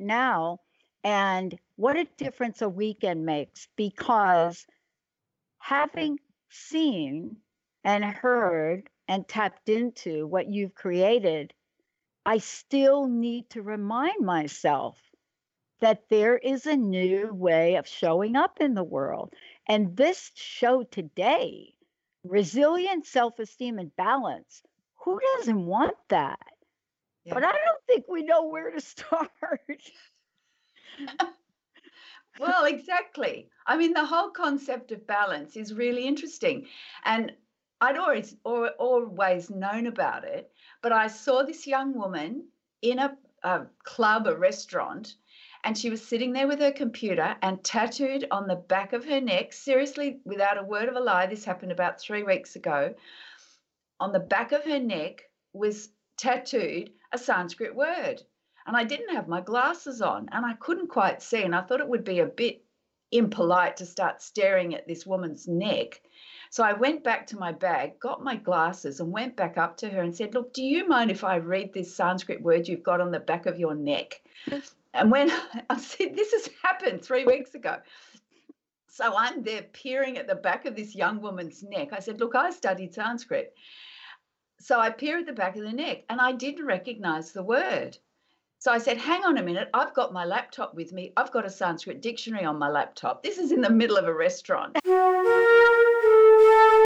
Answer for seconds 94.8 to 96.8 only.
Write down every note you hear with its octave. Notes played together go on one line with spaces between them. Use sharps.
F#4
A#4
A4
A4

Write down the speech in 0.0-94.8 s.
now." And what a difference a weekend makes because having seen and heard and tapped into what you've created, I still need to remind myself that there is a new way of showing up in the world. And this show today, resilience, self esteem, and balance, who doesn't want that? Yeah. But I don't think we know where to start. well, exactly. I mean, the whole concept of balance is really interesting. And I'd always or, always known about it, but I saw this young woman in a, a club, a restaurant, and she was sitting there with her computer and tattooed on the back of her neck, seriously, without a word of a lie, this happened about three weeks ago. On the back of her neck was tattooed a Sanskrit word. And I didn't have my glasses on and I couldn't quite see. And I thought it would be a bit impolite to start staring at this woman's neck. So I went back to my bag, got my glasses, and went back up to her and said, Look, do you mind if I read this Sanskrit word you've got on the back of your neck? And when I said, This has happened three weeks ago. So I'm there peering at the back of this young woman's neck. I said, Look, I studied Sanskrit. So I peer at the back of the neck and I didn't recognize the word. So I said, hang on a minute, I've got my laptop with me. I've got a Sanskrit dictionary on my laptop. This is in the middle of a restaurant.